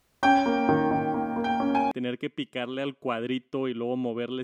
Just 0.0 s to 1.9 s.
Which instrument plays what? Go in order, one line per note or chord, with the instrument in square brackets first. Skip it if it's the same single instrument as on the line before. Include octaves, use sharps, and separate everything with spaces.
[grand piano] C#4 [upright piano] G5
[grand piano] A#3
D#3
D#3
A#3
A#3
[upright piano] G5
[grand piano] C#4
[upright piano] G#5